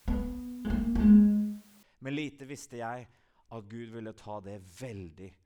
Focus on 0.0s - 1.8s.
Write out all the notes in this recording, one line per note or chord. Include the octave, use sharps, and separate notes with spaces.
B3
G#3
A#3
A#3
G#3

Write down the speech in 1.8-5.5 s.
Men lite visste jeg at Gud ville ta det veldig